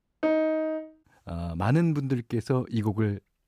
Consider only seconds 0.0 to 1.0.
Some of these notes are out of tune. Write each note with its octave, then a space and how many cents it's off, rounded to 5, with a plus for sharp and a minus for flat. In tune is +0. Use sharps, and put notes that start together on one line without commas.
D#4 +15